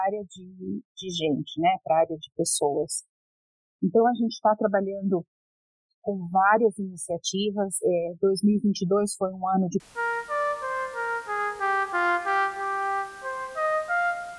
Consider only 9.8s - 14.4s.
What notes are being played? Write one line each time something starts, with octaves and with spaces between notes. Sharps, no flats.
A#4
D5
C5
A#4
G#4
G4
F4
G4
G4
C5
D#5
F5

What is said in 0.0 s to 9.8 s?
área de, de gente, né, para a área de pessoas. Então, a gente está trabalhando com várias iniciativas. É, 2022 foi um ano de